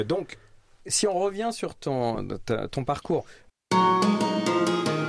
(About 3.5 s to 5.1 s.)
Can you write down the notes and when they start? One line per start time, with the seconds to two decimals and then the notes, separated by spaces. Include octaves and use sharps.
3.71 F#3
4.02 G#3
4.20 D#4
4.46 F3
4.67 G#4
4.86 D#3